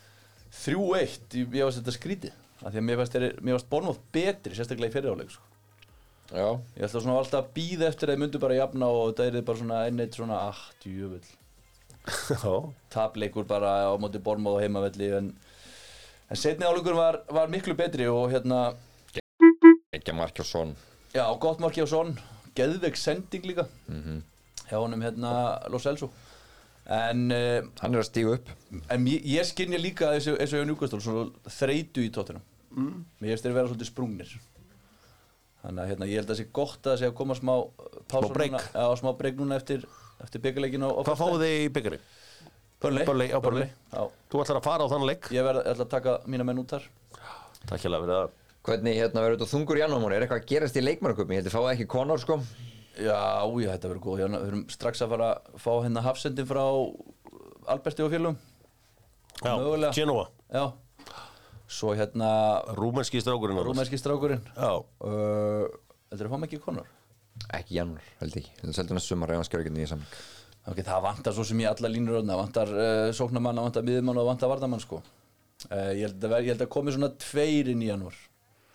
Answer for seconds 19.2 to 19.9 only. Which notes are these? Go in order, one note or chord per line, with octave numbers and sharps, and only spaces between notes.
E4
E4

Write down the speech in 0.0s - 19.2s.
3-1, ég varst þetta skrítið. Af því að mér varst Bormað betri sérstaklega í fyriráleik sko. Ég ætla svona alltaf að býða eftir að ég myndi bara jafna og þetta er bara svona enneitt svona, ah, Já, tapleikur bara á móti Bormað og heimavelli en, en setni áleikur var, var miklu betri og hérna